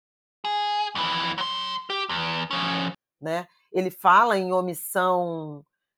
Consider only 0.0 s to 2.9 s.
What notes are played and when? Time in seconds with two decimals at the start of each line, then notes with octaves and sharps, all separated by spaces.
0.45 G#4
0.95 F2 E3
1.38 F#3 C6
1.90 G4
2.09 E2
2.51 F3 C#4